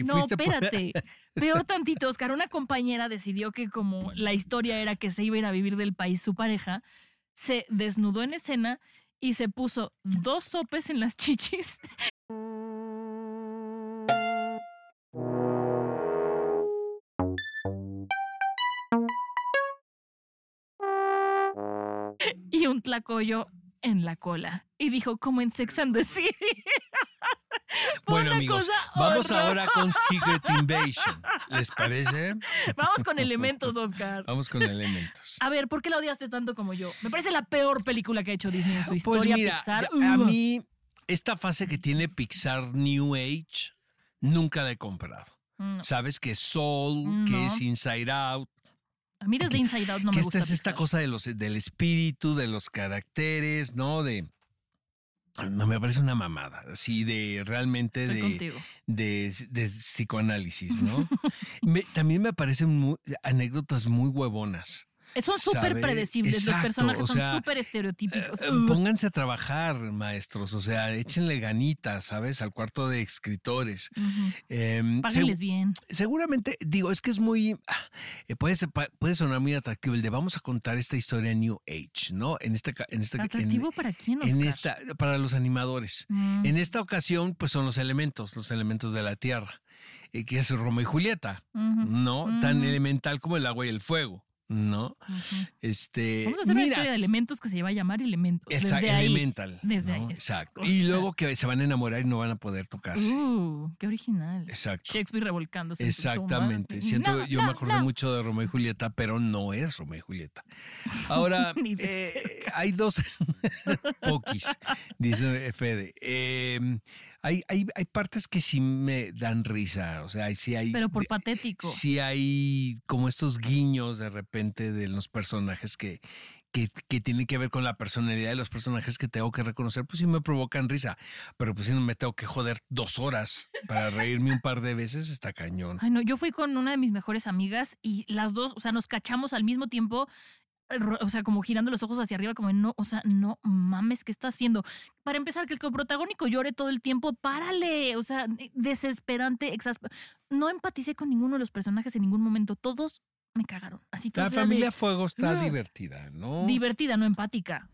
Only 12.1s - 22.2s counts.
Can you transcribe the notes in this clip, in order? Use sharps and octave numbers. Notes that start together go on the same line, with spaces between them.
A3
F5
E2 B2 D#3
G#4
F#2
A6
G2
G5
G5
B5
A#3
B5
B5
C#5
G4
G#2